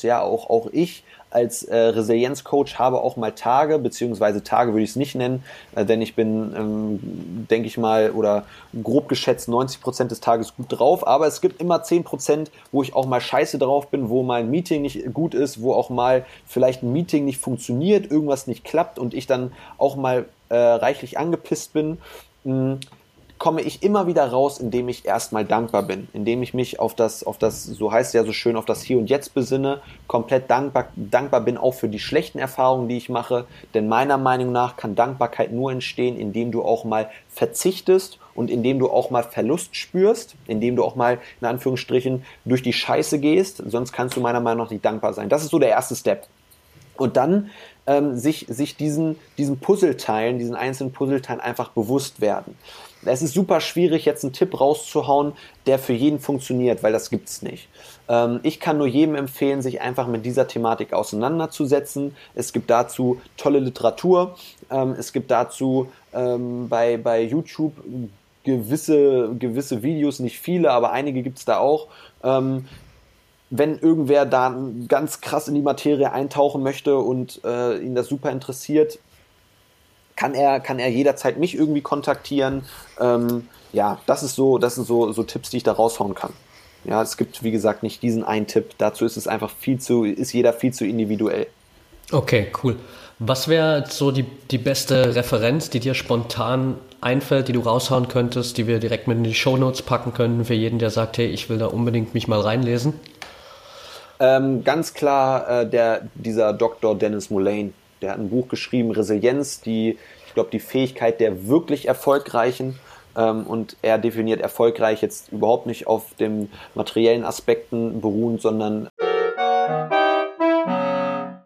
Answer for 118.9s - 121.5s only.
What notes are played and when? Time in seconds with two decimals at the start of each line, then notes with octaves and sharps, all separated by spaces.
119.00 F3 F#3 G4 A4 A#4
119.37 A#3 C#5 F#5
119.67 D#3 B3
119.90 D#4 E4 G4 C#5 G5
120.40 E4
120.67 C#3 F#3 B3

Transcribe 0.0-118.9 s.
Ja, auch, auch ich als äh, Resilienzcoach habe auch mal Tage, beziehungsweise Tage würde ich es nicht nennen, äh, denn ich bin, ähm, denke ich mal, oder grob geschätzt 90 Prozent des Tages gut drauf, aber es gibt immer 10 Prozent, wo ich auch mal scheiße drauf bin, wo mein Meeting nicht gut ist, wo auch mal vielleicht ein Meeting nicht funktioniert, irgendwas nicht klappt und ich dann auch mal äh, reichlich angepisst bin. Mh, komme ich immer wieder raus, indem ich erstmal dankbar bin, indem ich mich auf das, auf das, so heißt es ja so schön, auf das Hier und Jetzt besinne, komplett dankbar, dankbar bin auch für die schlechten Erfahrungen, die ich mache. Denn meiner Meinung nach kann Dankbarkeit nur entstehen, indem du auch mal verzichtest und indem du auch mal Verlust spürst, indem du auch mal in Anführungsstrichen durch die Scheiße gehst. Sonst kannst du meiner Meinung nach nicht dankbar sein. Das ist so der erste Step. Und dann ähm, sich, sich diesen, diesen Puzzleteilen, diesen einzelnen Puzzleteilen einfach bewusst werden es ist super schwierig, jetzt einen Tipp rauszuhauen, der für jeden funktioniert, weil das gibt's nicht. Ähm, ich kann nur jedem empfehlen, sich einfach mit dieser Thematik auseinanderzusetzen. Es gibt dazu tolle Literatur. Ähm, es gibt dazu ähm, bei, bei YouTube gewisse, gewisse Videos, nicht viele, aber einige gibt's da auch. Ähm, wenn irgendwer da ganz krass in die Materie eintauchen möchte und äh, ihn das super interessiert, kann er, kann er jederzeit mich irgendwie kontaktieren. Ähm, ja, das ist so, das sind so, so Tipps, die ich da raushauen kann. Ja, es gibt, wie gesagt, nicht diesen einen Tipp. Dazu ist es einfach viel zu, ist jeder viel zu individuell. Okay, cool. Was wäre so die, die beste Referenz, die dir spontan einfällt, die du raushauen könntest, die wir direkt mit in die Shownotes packen können für jeden, der sagt, hey, ich will da unbedingt mich mal reinlesen? Ähm, ganz klar äh, der, dieser Dr. Dennis Mullane. Der hat ein Buch geschrieben, Resilienz, die, ich glaube, die Fähigkeit der wirklich Erfolgreichen. Ähm, und er definiert erfolgreich jetzt überhaupt nicht auf den materiellen Aspekten beruhend, sondern